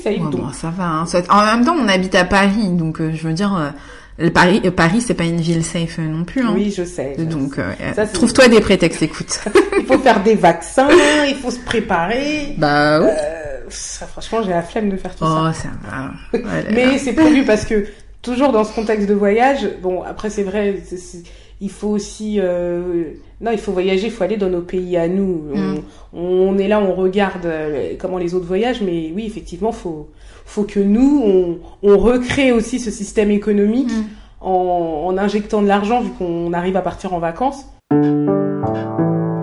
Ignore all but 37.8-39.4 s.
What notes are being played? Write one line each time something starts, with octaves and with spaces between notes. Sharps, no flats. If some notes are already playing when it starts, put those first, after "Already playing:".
D3
G3
A2
E3